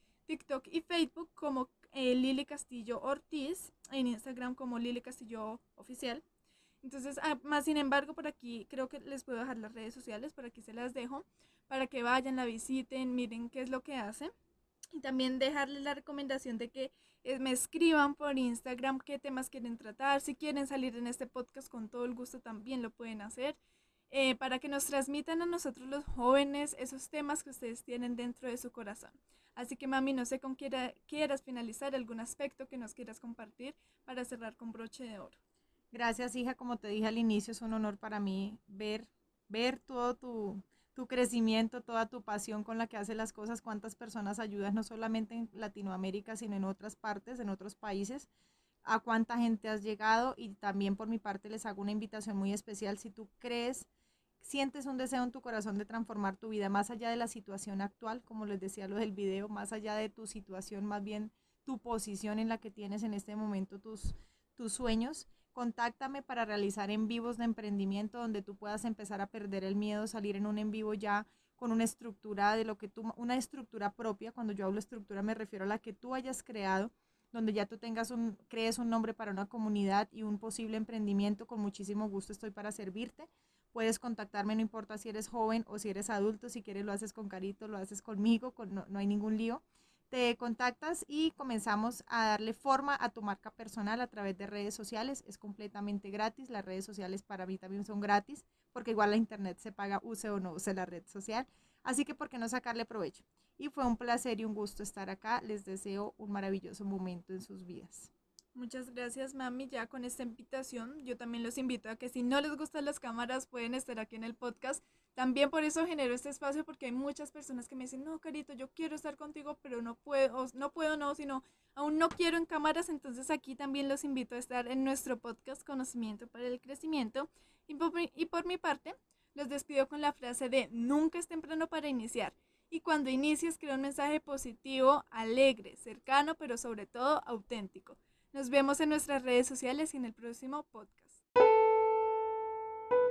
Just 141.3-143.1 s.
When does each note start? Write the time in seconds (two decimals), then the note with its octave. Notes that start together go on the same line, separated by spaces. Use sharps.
141.36 B4
141.40 A4
142.91 B4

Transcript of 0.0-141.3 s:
TikTok y Facebook como eh, Lili Castillo Ortiz, en Instagram como Lili Castillo Oficial. Entonces, ah, más sin embargo, por aquí creo que les puedo dejar las redes sociales, por aquí se las dejo, para que vayan, la visiten, miren qué es lo que hace. Y también dejarles la recomendación de que eh, me escriban por Instagram qué temas quieren tratar. Si quieren salir en este podcast con todo el gusto también lo pueden hacer. Eh, para que nos transmitan a nosotros los jóvenes esos temas que ustedes tienen dentro de su corazón. Así que mami, no sé con quiera, quieras finalizar algún aspecto que nos quieras compartir para cerrar con broche de oro. Gracias, hija. Como te dije al inicio, es un honor para mí ver, ver todo tu, tu crecimiento, toda tu pasión con la que haces las cosas, cuántas personas ayudas, no solamente en Latinoamérica, sino en otras partes, en otros países, a cuánta gente has llegado y también por mi parte les hago una invitación muy especial. Si tú crees, sientes un deseo en tu corazón de transformar tu vida más allá de la situación actual, como les decía lo del video, más allá de tu situación, más bien tu posición en la que tienes en este momento tus, tus sueños, contáctame para realizar en vivos de emprendimiento donde tú puedas empezar a perder el miedo, salir en un en vivo ya con una estructura de lo que tú, una estructura propia, cuando yo hablo estructura me refiero a la que tú hayas creado, donde ya tú tengas un, crees un nombre para una comunidad y un posible emprendimiento, con muchísimo gusto estoy para servirte. Puedes contactarme, no importa si eres joven o si eres adulto, si quieres lo haces con Carito, lo haces conmigo, con, no, no hay ningún lío te contactas y comenzamos a darle forma a tu marca personal a través de redes sociales. Es completamente gratis. Las redes sociales para mí también son gratis porque igual la internet se paga, use o no use la red social. Así que, ¿por qué no sacarle provecho? Y fue un placer y un gusto estar acá. Les deseo un maravilloso momento en sus vidas. Muchas gracias, mami. Ya con esta invitación, yo también los invito a que si no les gustan las cámaras, pueden estar aquí en el podcast. También por eso genero este espacio, porque hay muchas personas que me dicen, no, Carito, yo quiero estar contigo, pero no puedo, no puedo, no, sino aún no quiero en cámaras. Entonces aquí también los invito a estar en nuestro podcast Conocimiento para el Crecimiento. Y por, y por mi parte, los despido con la frase de nunca es temprano para iniciar. Y cuando inicies, crea un mensaje positivo, alegre, cercano, pero sobre todo auténtico. Nos vemos en nuestras redes sociales y en el próximo podcast.